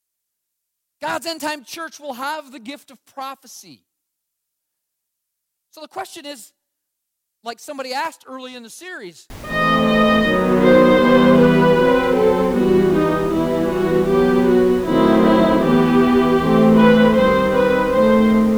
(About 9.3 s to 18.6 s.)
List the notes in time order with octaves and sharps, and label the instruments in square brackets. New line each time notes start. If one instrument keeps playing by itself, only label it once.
[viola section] E3 A3 C4 D#5
D#5
D#3 F#3 B3
C5
E3 G3 B3
B4
F#3 C4
A4
E3 G3 B3 F#4
D#4
E3 G3 B3 E4
F#4
F#3 B3 G4
F#4
D#3 F#3 A3 C4 E4
E4
E3 B3 G4
E3 A3 C4
B4
D#3 G3 C4 C5
B4
D#3 A3 C4 C5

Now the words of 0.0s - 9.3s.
God's end time church will have the gift of prophecy. So the question is like somebody asked early in the series